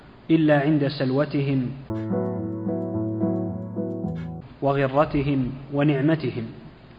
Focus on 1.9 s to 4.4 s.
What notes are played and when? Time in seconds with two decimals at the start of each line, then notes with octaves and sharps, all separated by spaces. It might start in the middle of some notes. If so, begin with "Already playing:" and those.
Already playing: A2
2.10 F#3 B3 E4
2.38 A2
2.66 F#3 B3 E4
2.94 A2
3.21 F#3 B3 E4
3.49 A2
3.76 F#3 B3 E4
4.04 E2